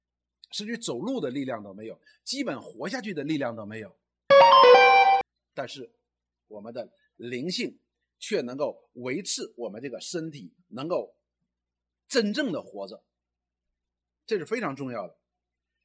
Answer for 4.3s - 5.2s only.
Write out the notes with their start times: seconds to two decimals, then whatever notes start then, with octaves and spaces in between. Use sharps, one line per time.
4.31 C#5
4.41 A#5
4.52 C6
4.63 B4
4.74 G5